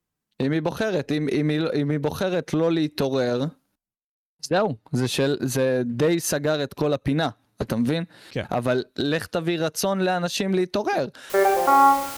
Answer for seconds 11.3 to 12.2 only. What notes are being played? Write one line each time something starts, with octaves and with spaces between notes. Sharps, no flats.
G3
G4
F3
C#4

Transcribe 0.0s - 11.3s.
אם היא בוחרת, אם, אם, היא, אם היא בוחרת לא להתעורר, זהו, זה, של, זה די סגר את כל הפינה, אתה מבין? כן. אבל לך תביא רצון לאנשים להתעורר.